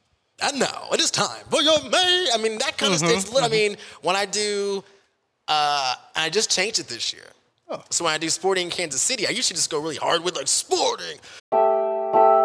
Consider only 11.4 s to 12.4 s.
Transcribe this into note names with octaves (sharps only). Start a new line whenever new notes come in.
A3 G4 E5
A3 G4 E5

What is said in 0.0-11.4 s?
And now it is time for your May. I mean, that kind of Mm-hmm. it's lit. I mean, when I do, uh, I just changed it this year. Oh. So when I do Sporting Kansas City, I used to just go really hard with like Sporting